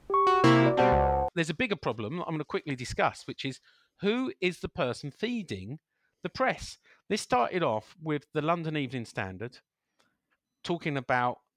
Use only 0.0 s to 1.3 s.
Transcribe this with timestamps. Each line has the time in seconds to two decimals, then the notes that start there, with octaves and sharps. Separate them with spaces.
0.10 G4 C#6
0.27 F#4
0.44 C3 A#3 E4
0.62 F#4 D5
0.77 B2 G3 C4 C5 F#5 A5
0.92 C#2